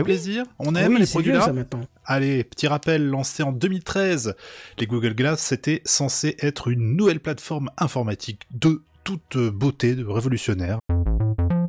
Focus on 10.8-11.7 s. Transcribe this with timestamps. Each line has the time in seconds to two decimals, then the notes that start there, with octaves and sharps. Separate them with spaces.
10.89 F2
11.06 A1
11.20 A2
11.38 F2
11.50 F3